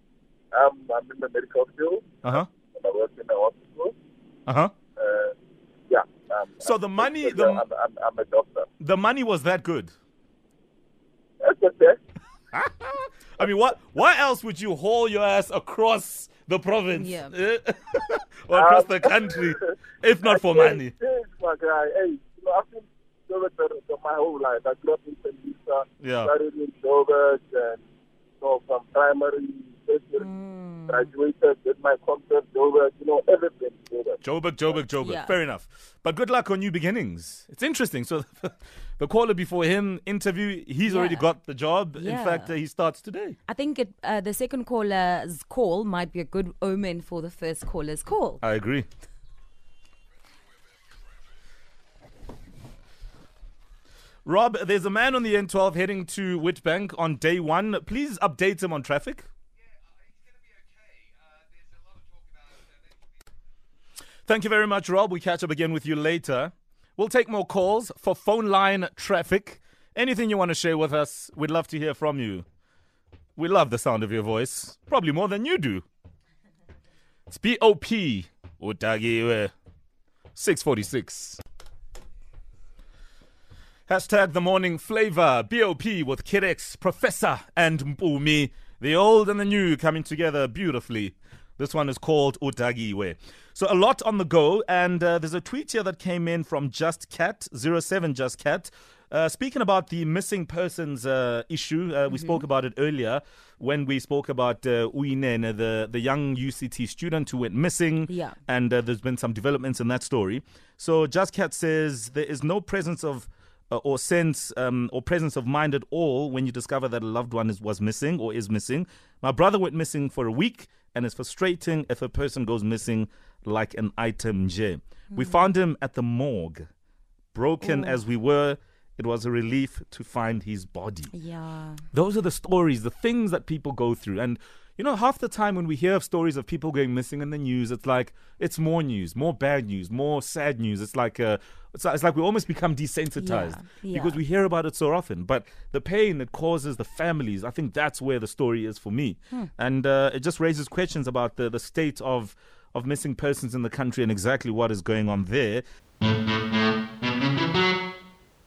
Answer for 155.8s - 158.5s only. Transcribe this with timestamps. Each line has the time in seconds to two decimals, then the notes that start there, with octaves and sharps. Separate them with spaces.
156.02 A2
156.27 A2
156.52 A2
157.03 B2
157.21 C#3
157.38 E3
157.55 F#3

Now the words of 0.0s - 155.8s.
Um, I'm in the medical field. Uh huh. I work in the hospital. Uh huh. Uh, yeah. Um, So the money, I'm, the I'm, I'm, I'm a doctor. the money was that good. That's okay. I mean, what what else would you haul your ass across the province Yeah. or across the country if not for money? Hey, my guy. Hey, you know, I've been Joburg for, for my whole life. I grew up in St. Lisa, Yeah. studied in Joburg, and so from primary, tertiary, Mm. Graduated, did my concert, Joburg, you know, everything. Joburg. Joburg, Joburg, Joburg. Yeah. Fair enough. But good luck on new beginnings. It's interesting. So the caller before him interview, he's already got the job. In fact, uh, he starts today. I think it, uh, the second caller's call might be a good omen for the first caller's call. I agree. Rob, there's a man on the N12 heading to Witbank on day one. Please update him on traffic. Thank you very much, Rob. We catch up again with you later. We'll take more calls for phone line traffic. Anything you want to share with us, we'd love to hear from you. We love the sound of your voice, probably more than you do. It's BOP. Utagiwe. 646. Hashtag the morning flavor. BOP with Kirex, Professor, and Mpumi. The old and the new coming together beautifully. This one is called Utagiwe. So a lot on the go, and uh, there's a tweet here that came in from Just Cat 07 Just Cat. Uh, speaking about the missing persons uh, issue, uh, we spoke about it earlier when we spoke about uh, Uyinene, the, the young UCT student who went missing. Yeah. And uh, there's been some developments in that story. So Just Cat says there is no presence of uh, or sense um, or presence of mind at all when you discover that a loved one is, was missing or is missing. My brother went missing for a week, and it's frustrating if a person goes missing like an item J. We hmm. found him at the morgue. Broken oh. as we were, it was a relief to find his body. Yeah. Those are the stories, the things that people go through. And, you know, half the time when we hear of stories of people going missing in the news, it's like, it's more news, more bad news, more sad news. It's like, uh, it's, it's like we almost become desensitized Yeah, because we hear about it so often. But the pain it causes the families, I think that's where the story is for me. Hmm. And uh, it just raises questions about the, the state of of missing persons in the country and exactly what is going on there.